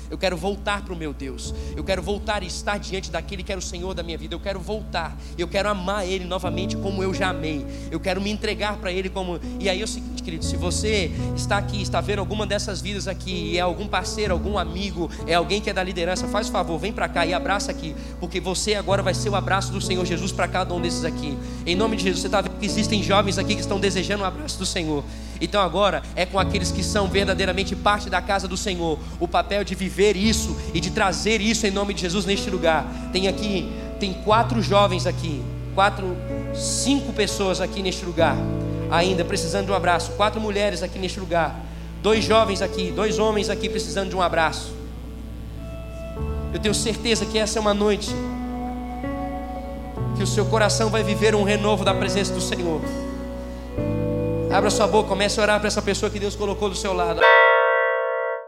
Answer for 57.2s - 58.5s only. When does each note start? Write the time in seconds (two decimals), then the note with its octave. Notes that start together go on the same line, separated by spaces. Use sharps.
57.21 A#4 C5 D5 E5 A#5 C#6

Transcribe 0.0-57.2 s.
Eu quero voltar para o meu Deus. Eu quero voltar e estar diante daquele que era o Senhor da minha vida. Eu quero voltar. Eu quero amar Ele novamente como eu já amei. Eu quero me entregar para Ele como. E aí é o seguinte, querido: se você está aqui, está vendo alguma dessas vidas aqui, e é algum parceiro, algum amigo, é alguém que é da liderança, faz favor, vem para cá e abraça aqui. Porque você agora vai ser o abraço do Senhor Jesus para cada um desses aqui. Em nome de Jesus, você está vendo que existem jovens aqui que estão desejando um abraço do Senhor. Então agora é com aqueles que são verdadeiramente parte da casa do Senhor, o papel de viver isso e de trazer isso em nome de Jesus neste lugar. Tem aqui, tem quatro jovens aqui, quatro, cinco pessoas aqui neste lugar, ainda precisando de um abraço, quatro mulheres aqui neste lugar, dois jovens aqui, dois homens aqui precisando de um abraço. Eu tenho certeza que essa é uma noite que o seu coração vai viver um renovo da presença do Senhor. Abra sua boca, comece a orar para essa pessoa que Deus colocou do seu lado.